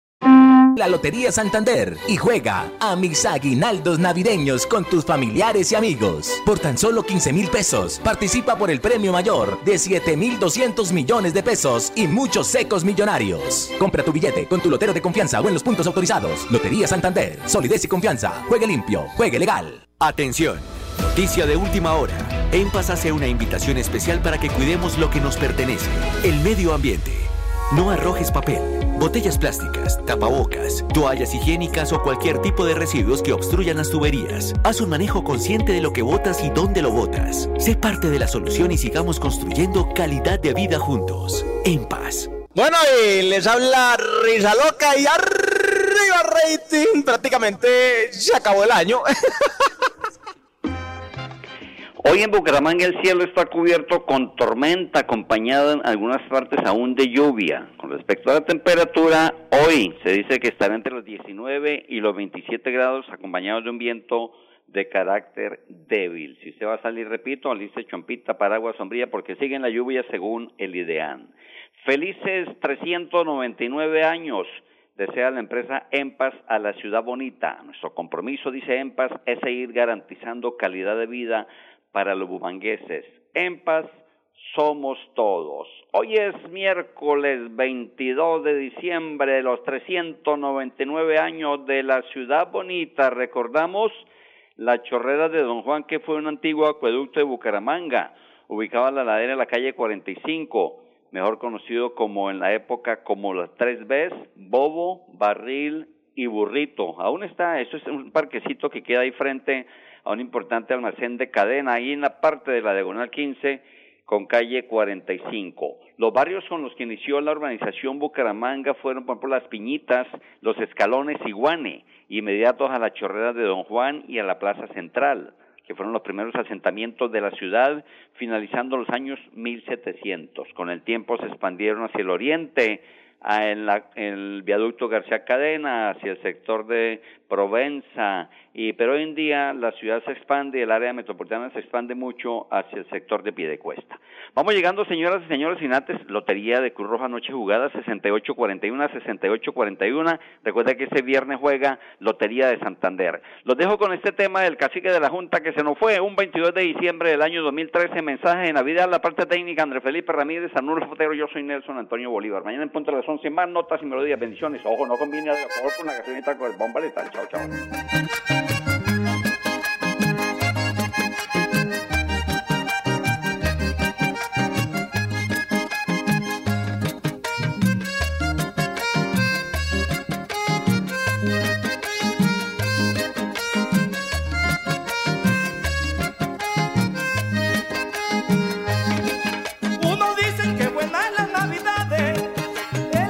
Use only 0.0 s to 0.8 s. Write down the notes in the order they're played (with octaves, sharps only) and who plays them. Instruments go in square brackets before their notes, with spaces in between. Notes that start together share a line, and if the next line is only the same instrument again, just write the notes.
[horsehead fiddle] C4